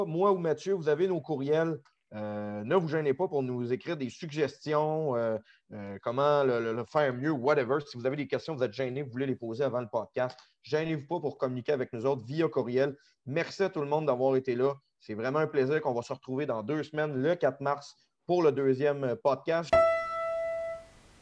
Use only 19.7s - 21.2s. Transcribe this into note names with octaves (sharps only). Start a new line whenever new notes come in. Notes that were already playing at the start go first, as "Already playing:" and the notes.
E5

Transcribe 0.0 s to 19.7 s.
Moi ou Mathieu, vous avez nos courriels. Euh, ne vous gênez pas pour nous écrire des suggestions, euh, euh, comment le, faire mieux, whatever. Si vous avez des questions, vous êtes gênés, vous voulez les poser avant le podcast, gênez-vous pas pour communiquer avec nous autres via courriel. Merci à tout le monde d'avoir été là. C'est vraiment un plaisir qu'on va se retrouver dans deux semaines, le 4 mars, pour le deuxième podcast.